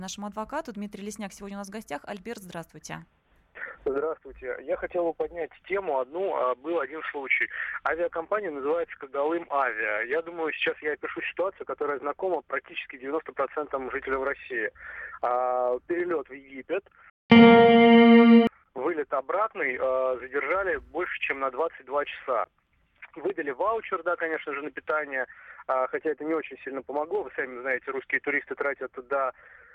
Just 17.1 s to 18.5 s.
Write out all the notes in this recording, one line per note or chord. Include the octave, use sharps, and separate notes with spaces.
A#3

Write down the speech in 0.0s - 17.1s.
Нашему адвокату Дмитрий Лесняк сегодня у нас в гостях. Альберт, здравствуйте. Здравствуйте. Я хотел бы поднять тему одну. А, был один случай. Авиакомпания называется Кагалым Авиа. Я думаю, сейчас я опишу ситуацию, которая знакома практически 90% жителям России. А, перелет в Египет,